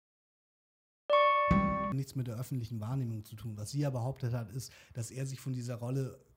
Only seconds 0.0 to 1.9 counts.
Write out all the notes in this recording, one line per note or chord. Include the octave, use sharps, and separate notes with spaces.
D5 C#6
G3 C4